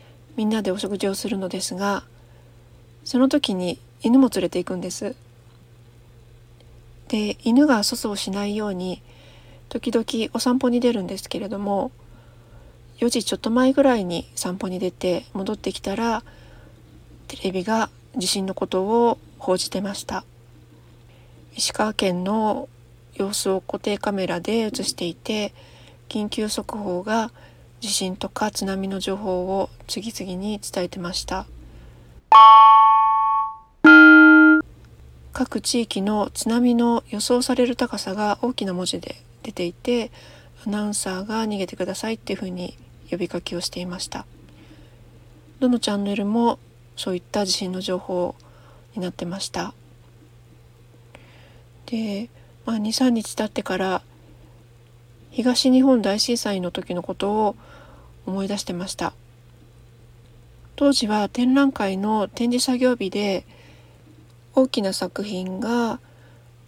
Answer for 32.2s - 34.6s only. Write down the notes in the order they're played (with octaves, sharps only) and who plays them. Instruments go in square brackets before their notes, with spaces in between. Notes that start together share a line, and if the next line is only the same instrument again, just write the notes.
[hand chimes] A5 C#6
D#4 F6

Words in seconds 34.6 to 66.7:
各地域の津波の予想される高さが大きな文字で出ていてアナウンサーが逃げてくださいっていうふうに呼びかけをしていました。どのチャンネルもそういった地震の情報になってました。で、まあ、23日経ってから 東日本大震災の時のことを思い出してました。当時は展覧会の展示作業日で大きな作品が